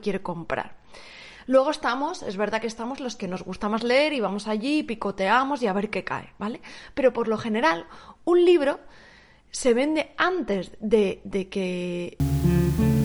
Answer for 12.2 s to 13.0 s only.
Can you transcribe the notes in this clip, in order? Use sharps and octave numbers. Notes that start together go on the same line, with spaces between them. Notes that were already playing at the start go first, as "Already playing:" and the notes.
Already playing: D2 C#3
F3
D2 C#3 A3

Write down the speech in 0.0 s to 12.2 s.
quiere comprar. Luego estamos, es verdad que estamos los que nos gusta más leer y vamos allí, picoteamos y a ver qué cae, ¿vale? Pero por lo general, un libro se vende antes de, que,